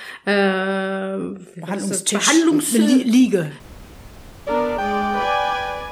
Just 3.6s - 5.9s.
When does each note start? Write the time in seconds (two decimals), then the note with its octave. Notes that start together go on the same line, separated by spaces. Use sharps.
4.47 B3 D4 A#4 D5
4.78 G#3 D5 G5
5.13 B4 D5 G#5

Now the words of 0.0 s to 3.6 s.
äh, Behandlungstisch. Behandlungs Li- Liege.